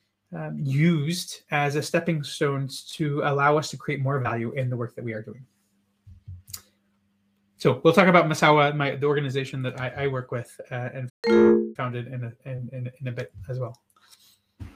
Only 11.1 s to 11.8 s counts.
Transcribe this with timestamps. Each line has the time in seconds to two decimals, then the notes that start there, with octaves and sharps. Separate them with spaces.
11.24 A#4
11.27 A3
11.30 F4
11.32 G#4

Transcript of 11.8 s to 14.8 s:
founded in a, in, in a bit as well.